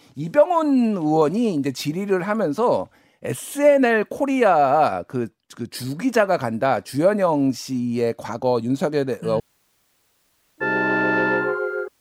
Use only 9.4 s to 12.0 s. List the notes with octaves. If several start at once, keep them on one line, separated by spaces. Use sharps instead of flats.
C3 G3 D#4 F#4 G#4 C5 A5 F6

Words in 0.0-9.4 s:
이병훈 의원이 이제 질의를 하면서 SNL 코리아 그 그 주기자가 간다 주현영 씨의 과거 윤석열 어, 음.